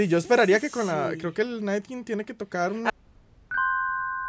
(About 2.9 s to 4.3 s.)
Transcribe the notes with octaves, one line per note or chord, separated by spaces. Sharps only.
C6 F#6 G6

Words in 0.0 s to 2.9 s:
Di, yo esperaría que con la, Sí. creo que el Night King tiene que tocar una...